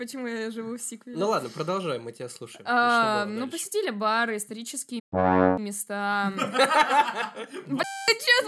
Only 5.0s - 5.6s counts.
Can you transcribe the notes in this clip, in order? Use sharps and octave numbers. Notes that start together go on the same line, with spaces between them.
F#2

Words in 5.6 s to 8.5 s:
места. Че